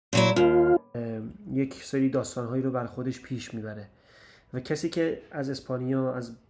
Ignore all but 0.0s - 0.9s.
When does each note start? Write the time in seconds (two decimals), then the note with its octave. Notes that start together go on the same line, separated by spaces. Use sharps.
0.13 A#2 F#3 E4
0.36 D#2 F4